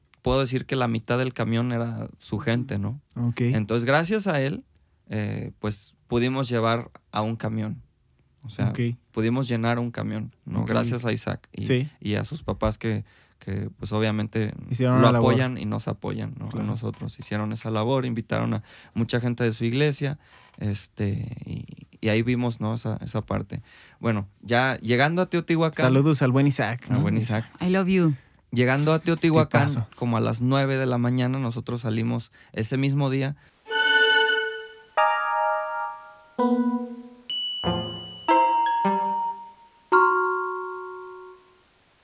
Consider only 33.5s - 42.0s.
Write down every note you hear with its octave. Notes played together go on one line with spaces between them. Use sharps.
A4 F#6
D#5 G#5 A#5 D6 F6
A#3 B3 B4
F#7
E2 A2 F3
E4 C5 A#5
G#6
G3
F#4 A#5 C6 C#6 F6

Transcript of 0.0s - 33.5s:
puedo decir que la mitad del camión era su gente, ¿no? Ok. Entonces gracias a él, eh, pues pudimos llevar a un camión. O sea, pudimos llenar un camión, ¿no? Gracias a Isaac y, Sí. y a sus papás que, que, pues obviamente Hicieron lo apoyan y nos apoyan, ¿no? A Claro. nosotros. Hicieron esa labor, invitaron a mucha gente de su iglesia, este, y, y ahí vimos, ¿no? Esa, esa parte. Bueno, ya llegando a Teotihuacán. Saludos al buen Isaac. al ¿no? buen Isaac. I love you. Llegando a Teotihuacán, como a las 9 de la mañana, nosotros salimos ese mismo día,